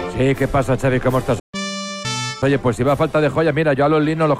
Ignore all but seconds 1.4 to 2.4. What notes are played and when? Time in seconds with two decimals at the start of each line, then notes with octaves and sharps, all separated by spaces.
1.54 G3 D5
2.05 B2 A4